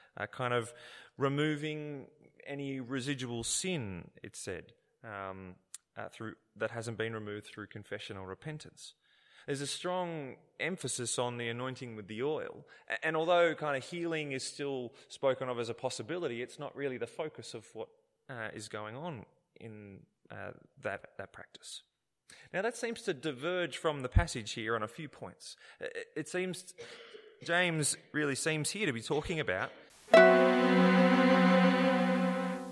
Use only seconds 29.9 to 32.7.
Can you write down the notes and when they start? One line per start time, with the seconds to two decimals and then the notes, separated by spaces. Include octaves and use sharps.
30.14 F#3 B3 C4 F#4 E5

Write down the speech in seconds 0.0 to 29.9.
uh, kind of removing any residual sin, it's said, um, uh, through, that hasn't been removed through confession or repentance. There's a strong emphasis on the anointing with the oil. And although kind of healing is still spoken of as a possibility, it's not really the focus of what uh, is going on in uh, that, that practice. Now, that seems to diverge from the passage here on a few points. It seems James really seems here to be talking about